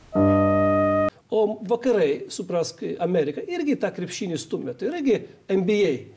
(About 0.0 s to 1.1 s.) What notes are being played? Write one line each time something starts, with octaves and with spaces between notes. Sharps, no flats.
G2 D#5